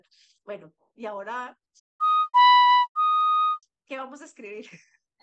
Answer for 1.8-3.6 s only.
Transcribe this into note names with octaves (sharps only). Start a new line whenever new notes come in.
D#6
B5
D#6